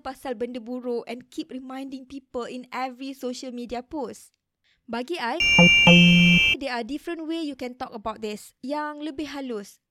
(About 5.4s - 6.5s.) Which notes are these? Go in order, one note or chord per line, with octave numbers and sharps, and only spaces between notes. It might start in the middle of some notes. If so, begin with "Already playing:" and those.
Already playing: D7 F7
F3
F3 E7 G7